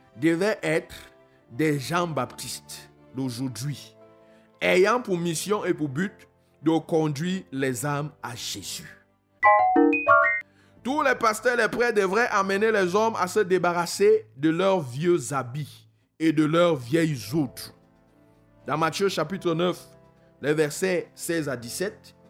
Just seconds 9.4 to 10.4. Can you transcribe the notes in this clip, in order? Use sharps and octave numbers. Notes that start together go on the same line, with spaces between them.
D#5 G#5 C6 B6
F#5
D4 E4 A#4
D#7
D5 E5 C#6 D6 F6
F#6 A#6 C7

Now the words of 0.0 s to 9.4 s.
devaient être des Jean-Baptistes d'aujourd'hui, ayant pour mission et pour but de conduire les âmes à Jésus.